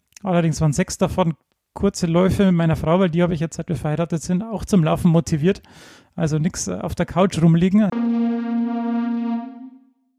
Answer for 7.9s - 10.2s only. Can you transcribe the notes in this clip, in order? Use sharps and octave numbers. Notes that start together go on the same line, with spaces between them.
A#3 C4